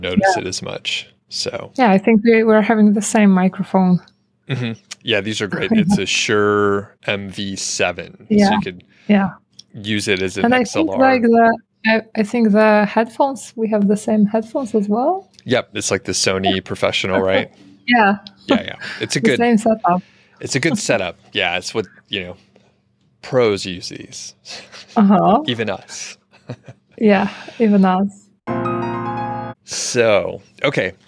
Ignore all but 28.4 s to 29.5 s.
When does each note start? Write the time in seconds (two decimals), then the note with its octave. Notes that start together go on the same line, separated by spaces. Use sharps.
28.47 C2 A#2 F3 C4 C6
28.65 D#6
28.82 A#5
28.94 C6
29.05 G#5
29.17 G#5